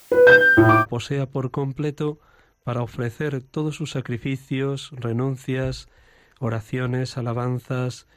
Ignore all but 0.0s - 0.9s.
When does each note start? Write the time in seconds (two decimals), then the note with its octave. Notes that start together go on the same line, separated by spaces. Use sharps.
0.12 B4
0.27 G6
0.57 A2
0.69 D6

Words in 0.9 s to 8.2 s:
posea por completo para ofrecer todos sus sacrificios, renuncias, oraciones, alabanzas,